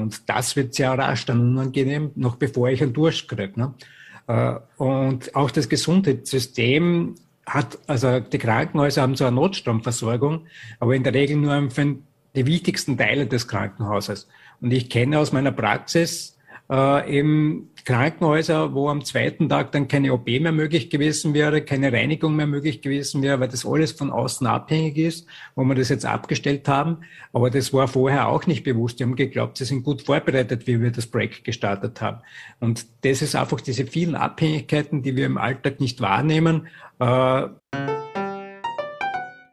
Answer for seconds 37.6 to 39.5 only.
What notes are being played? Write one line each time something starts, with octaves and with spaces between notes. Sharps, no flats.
C#3
A4
G3
A#5
D5
G5
F#5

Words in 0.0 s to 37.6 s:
Und das wird sehr rasch dann unangenehm, noch bevor ich einen Durst kriege. Ne? Äh, und auch das Gesundheitssystem hat, also die Krankenhäuser haben zwar Notstromversorgung, aber in der Regel nur für die wichtigsten Teile des Krankenhauses. Und ich kenne aus meiner Praxis äh, eben Krankenhäuser, wo am zweiten Tag dann keine OP mehr möglich gewesen wäre, keine Reinigung mehr möglich gewesen wäre, weil das alles von außen abhängig ist, wo wir das jetzt abgestellt haben. Aber das war vorher auch nicht bewusst. Die haben geglaubt, sie sind gut vorbereitet, wie wir das Break gestartet haben. Und das ist einfach diese vielen Abhängigkeiten, die wir im Alltag nicht wahrnehmen, äh,